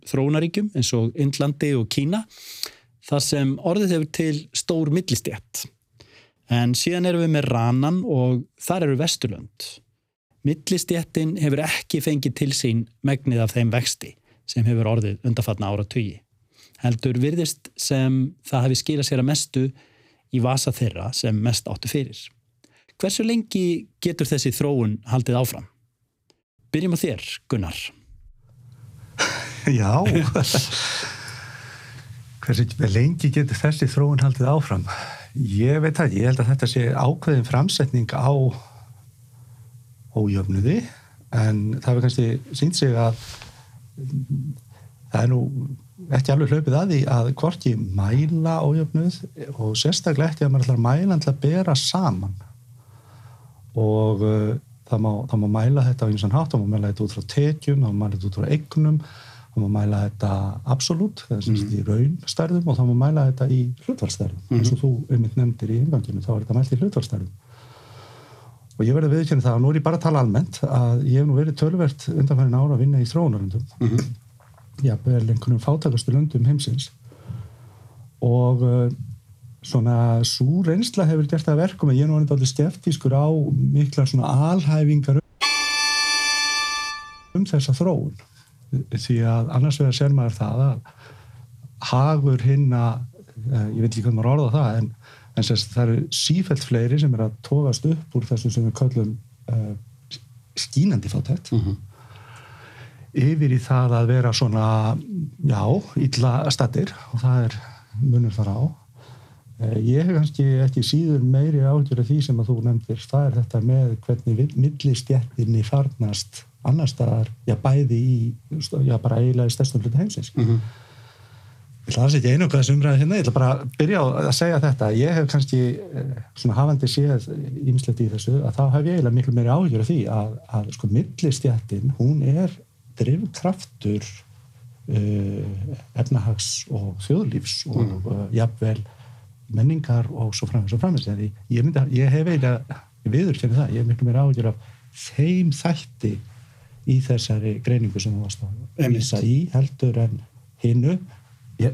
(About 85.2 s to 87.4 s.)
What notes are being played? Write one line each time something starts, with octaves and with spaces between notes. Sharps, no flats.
A5 D6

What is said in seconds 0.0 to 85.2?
þróunaríkjum eins og Indlandi og Kína þar sem orðið hefur til stór millistjætt. En síðan erum við með ranan og þar eru vesturlönd. Millistjættin hefur ekki fengið til sín megnið af þeim vexti sem hefur orðið undarfatna ára tugi heldur virðist sem það hefði skilað sér að mestu í vasa þeirra sem mest áttu fyrir. Hversu lengi getur þessi þróun haldið áfram? Byrjum á þér, Gunnar. Já, hversu lengi getur þessi þróun haldið áfram? Ég veit það, ég held að þetta sé ákveðin framsetning á ójöfnuði en það hefur kannski sínt sig að það er nú ekki alveg hlaupið að því að hvorki mæla ójöfnuð og sérstaklega ekki að maður ætlar að mæla ætlar að bera saman. Og uh, það, má, það má mæla þetta á einhversan hátt, það má mæla þetta út frá tekjum, það má mæla þetta út frá eignum það má mæla þetta absolutt það er semst mm. í raunstærðum og það má mæla þetta í hlutvarstærðum mm. eins og þú einmitt nefndir í inganginu, þá er þetta mælt í hlutvarstærðum og ég verði viðkynna það og nú er ég bara að tala almennt að ég hef nú verið tölvert undanfærin ára að vinna í þróunarundum mm -hmm jafnvel einhvernum fátakastu löndum heimsins. Og uh, svona svo reynsla hefur gert það verkum að ég er nú alveg skeftískur á mikla svona alhæfingar